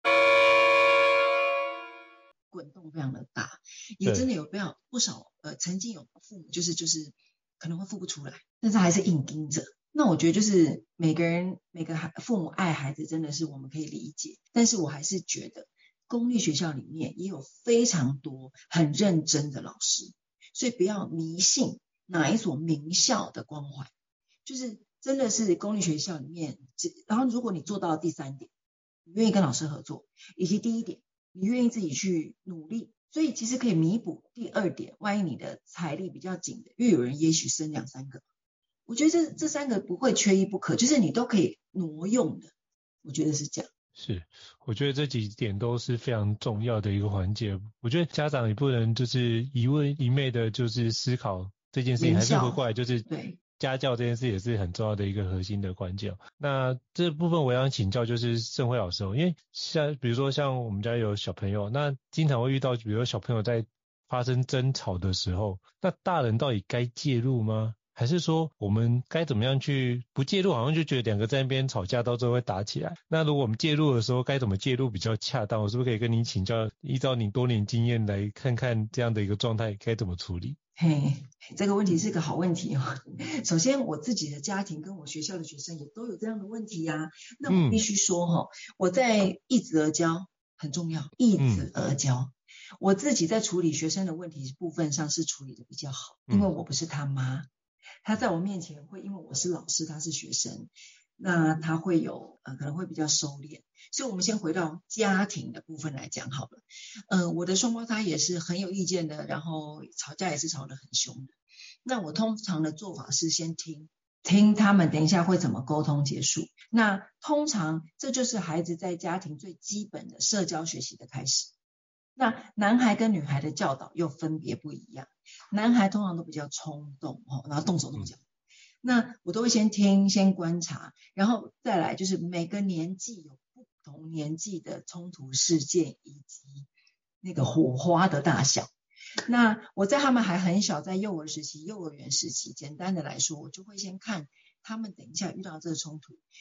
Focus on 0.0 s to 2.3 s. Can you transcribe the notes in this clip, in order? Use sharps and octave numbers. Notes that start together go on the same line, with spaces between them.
E4 F4 A#4 C#5